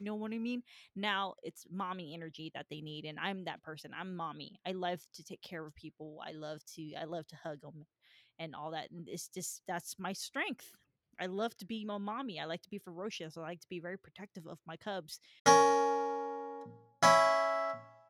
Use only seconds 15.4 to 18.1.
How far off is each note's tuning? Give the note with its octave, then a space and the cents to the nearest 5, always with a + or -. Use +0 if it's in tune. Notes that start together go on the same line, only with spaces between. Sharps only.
C#4 +5 A#4 +0
C#4 +0 E4 +0